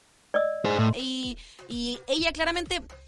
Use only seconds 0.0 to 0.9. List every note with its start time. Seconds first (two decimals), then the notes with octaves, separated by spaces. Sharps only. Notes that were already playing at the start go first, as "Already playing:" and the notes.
0.34 D5 D#5 E6
0.65 G#4 C5
0.79 A2 C6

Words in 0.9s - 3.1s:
y, y ella claramente